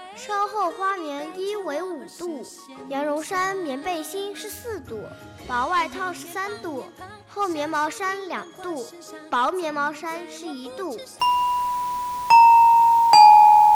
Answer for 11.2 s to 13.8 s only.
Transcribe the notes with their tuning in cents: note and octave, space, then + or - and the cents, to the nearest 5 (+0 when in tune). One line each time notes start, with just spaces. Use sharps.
B5 -5
A#5 -10
G#5 +35